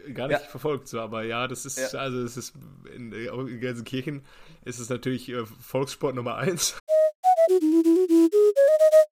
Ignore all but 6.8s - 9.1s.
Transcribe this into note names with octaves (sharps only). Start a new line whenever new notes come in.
D#5
F#5
E5
F#4
D#4
E4
E4
F#4
E4
G#4
C#5
D#5
D#5
D#5